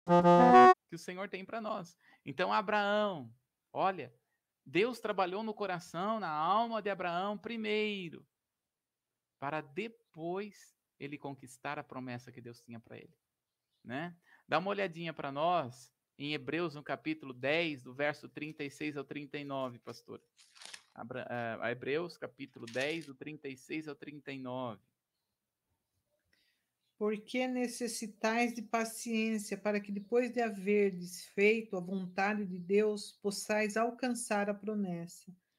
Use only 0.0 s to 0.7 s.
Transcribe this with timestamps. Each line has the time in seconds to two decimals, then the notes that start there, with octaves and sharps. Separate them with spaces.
0.09 F3
0.23 F3
0.38 B3
0.53 F#4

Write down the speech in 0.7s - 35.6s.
Que o Senhor tem para nós. Então, Abraão, olha, Deus trabalhou no coração, na alma de Abraão primeiro, para depois ele conquistar a promessa que Deus tinha para ele, né? Dá uma olhadinha para nós em Hebreus, no capítulo 10, do verso 36 ao 39, pastor. Abra, uh, Hebreus, capítulo 10, do 36 ao 39 porque necessitais de paciência, para que depois de haverdes feito a vontade de Deus, possais alcançar a promessa.